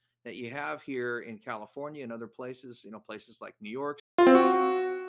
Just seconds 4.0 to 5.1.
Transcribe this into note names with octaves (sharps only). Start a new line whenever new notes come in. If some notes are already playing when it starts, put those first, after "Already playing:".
F4
C4
F#4